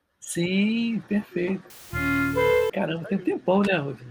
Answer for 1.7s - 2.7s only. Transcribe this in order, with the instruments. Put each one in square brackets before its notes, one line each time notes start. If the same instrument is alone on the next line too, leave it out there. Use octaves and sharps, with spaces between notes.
[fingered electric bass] D#1 [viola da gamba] C#4 [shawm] F4
[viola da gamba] A4 [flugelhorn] B4 [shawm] C5